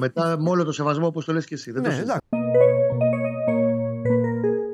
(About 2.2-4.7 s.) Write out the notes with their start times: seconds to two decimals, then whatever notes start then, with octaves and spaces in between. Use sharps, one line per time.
2.33 B2 A#3 D#5
2.54 B4
2.61 C#5
2.90 B2 A#3
3.01 D#5
3.13 C#5
3.24 D#5
3.47 A#2 A#3 C#5
4.05 A#2 A#3 B4
4.24 A#4
4.44 G#4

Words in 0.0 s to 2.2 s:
Μετά, με όλο το σεβασμό, όπως το λες και εσύ. Δεν το ναι, συζητάμε.